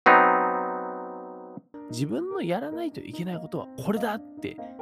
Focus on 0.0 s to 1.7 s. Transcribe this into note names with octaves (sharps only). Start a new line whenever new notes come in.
F#3 B3 C4 D#4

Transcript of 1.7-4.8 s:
自分のやらないといけないことはこれだって、